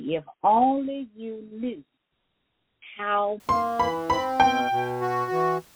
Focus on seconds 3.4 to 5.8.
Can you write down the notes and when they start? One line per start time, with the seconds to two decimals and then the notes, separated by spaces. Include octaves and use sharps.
3.49 A#3 C6
3.79 E3 B5
4.10 C4 B5
4.40 B2 G5
4.71 B2
5.01 F#4
5.31 E3